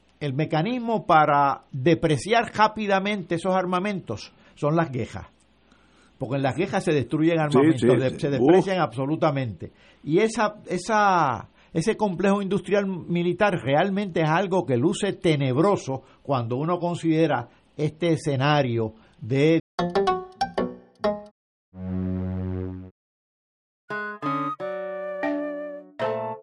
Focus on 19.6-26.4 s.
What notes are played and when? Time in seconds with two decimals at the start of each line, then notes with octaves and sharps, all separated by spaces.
19.79 F3
19.96 G3
20.07 F#4
20.41 G5
20.58 B1
21.04 G#3
21.72 F#2
23.90 G#3 F#6
24.22 D3 C#4 D#6
24.60 F#3 D5
25.23 D4 E5 G5
25.99 A#2 A3 A4 C5 E5 A5